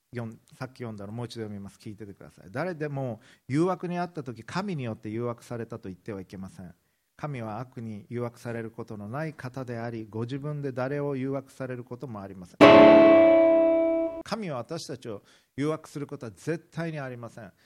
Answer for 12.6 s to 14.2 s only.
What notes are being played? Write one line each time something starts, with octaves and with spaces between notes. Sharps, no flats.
D4 E4 G#4 C5 C#5 E5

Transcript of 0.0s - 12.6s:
さっき読んだのもう一度読みます。聞いててください。誰でも誘惑にあった時神によって誘惑されたと言ってはいけません。神は悪に誘惑されることのない方でありご自分で誰を誘惑されることもありません。